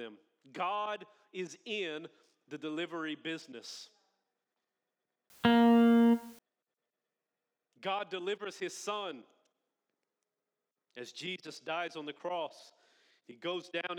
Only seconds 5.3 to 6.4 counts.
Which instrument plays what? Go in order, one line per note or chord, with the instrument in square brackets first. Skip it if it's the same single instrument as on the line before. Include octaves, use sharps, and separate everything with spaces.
[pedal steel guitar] A#3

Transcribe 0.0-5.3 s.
them. God is in the delivery business.